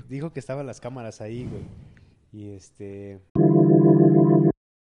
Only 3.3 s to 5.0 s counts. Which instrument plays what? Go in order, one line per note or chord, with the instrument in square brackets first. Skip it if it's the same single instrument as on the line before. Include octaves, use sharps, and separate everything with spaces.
[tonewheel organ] D3 E3 G3 E4 F4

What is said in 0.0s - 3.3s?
Dijo que estaban las cámaras ahí, güey. Y este.